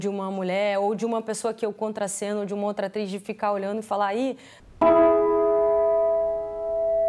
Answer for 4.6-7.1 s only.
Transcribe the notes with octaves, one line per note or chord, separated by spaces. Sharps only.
E4 G#4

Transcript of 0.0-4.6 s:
de uma mulher, ou de uma pessoa que eu contraceno, ou de uma outra atriz, de ficar olhando e falar, aí,